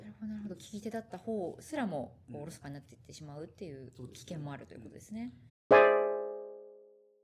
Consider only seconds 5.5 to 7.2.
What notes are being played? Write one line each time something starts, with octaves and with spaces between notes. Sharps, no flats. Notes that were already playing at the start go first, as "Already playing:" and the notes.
G#4 C5 D5 E5 G#5 C6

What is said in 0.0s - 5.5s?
なるほどなるほど。聞き手だった方すらもおろそかになっていってしまうっていう危険もあるということですね。